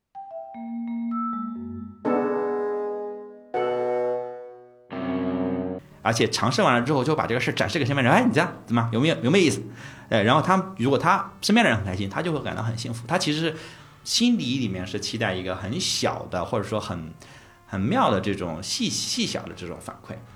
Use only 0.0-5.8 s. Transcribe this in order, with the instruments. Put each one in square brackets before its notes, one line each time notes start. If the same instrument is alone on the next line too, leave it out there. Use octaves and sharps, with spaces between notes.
[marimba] G5
E5
A#3
A#3
E6
G#3
F#2
[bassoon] G#3 [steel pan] B3 D4 A4
[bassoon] B2 [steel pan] A4 F#5
[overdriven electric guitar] C2 C3 [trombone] F#2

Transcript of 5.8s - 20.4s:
而且尝试完了之后，就把这个事儿展示给身边人。哎，你这样怎么有没有有没有意思？哎，然后他如果他身边的人很开心，他就会感到很幸福。他其实心底里面是期待一个很小的，或者说很很妙的这种细细小的这种反馈。